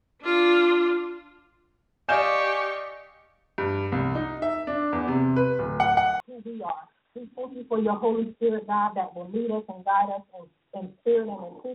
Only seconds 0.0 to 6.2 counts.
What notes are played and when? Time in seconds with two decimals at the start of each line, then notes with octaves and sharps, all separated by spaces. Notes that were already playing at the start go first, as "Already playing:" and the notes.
0.22 D4 F4
2.09 G4 D5 D#5 F5 G#5 C#6 G6 E7
3.58 G2
3.92 C2
4.15 D#4
4.42 E5
4.67 D4
4.93 E2
5.08 C3
5.36 B4
5.59 D1
5.80 F#5
5.97 F#5